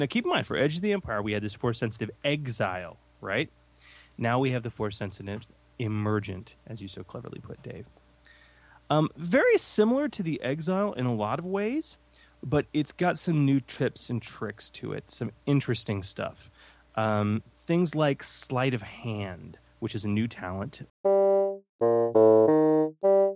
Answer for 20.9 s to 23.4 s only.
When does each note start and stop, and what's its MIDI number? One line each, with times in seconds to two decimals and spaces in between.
21.05 21.52 55
21.81 22.06 46
22.15 22.43 45
22.48 22.84 51
23.03 23.26 55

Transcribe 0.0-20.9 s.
Now keep in mind, for Edge of the Empire, we had this Force sensitive exile, right? Now we have the Force sensitive emergent, as you so cleverly put, Dave. Um, very similar to the exile in a lot of ways, but it's got some new tips and tricks to it, some interesting stuff. Um, things like sleight of hand, which is a new talent.